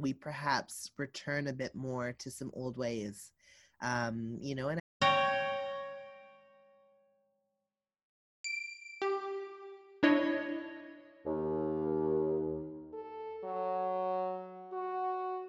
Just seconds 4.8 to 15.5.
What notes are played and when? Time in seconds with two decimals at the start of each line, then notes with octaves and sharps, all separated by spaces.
5.01 C#5 G5 A#5
8.44 D7
9.02 G4
10.03 D4 E4 C#5 D#5
11.25 D#2
12.93 A4
13.44 F#3
14.72 F#4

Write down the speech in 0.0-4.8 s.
we perhaps return a bit more to some old ways um, you know and